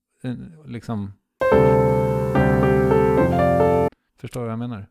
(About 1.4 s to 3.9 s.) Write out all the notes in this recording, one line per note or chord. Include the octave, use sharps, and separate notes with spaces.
C5
D2 C3 G3 C4 A4
D2 C3 G3 C4 G4
G4
A4
F2 C3 F3 C5
F5
D5
A4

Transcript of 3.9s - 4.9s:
förstår du vad jag menar?